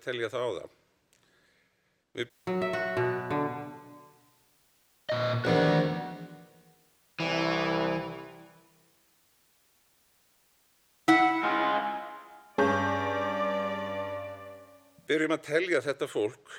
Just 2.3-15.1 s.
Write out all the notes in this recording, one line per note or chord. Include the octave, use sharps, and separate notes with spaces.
F#3
E5
F#4
B2
D3
A#2 D#5
A#1 E2 D#3 F#4 D5 F#5
C2 E3
E4 F#5
G#3 F4
G2 C#4 G#4 D5 G6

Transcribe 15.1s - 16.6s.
byrjum að telja þetta fólk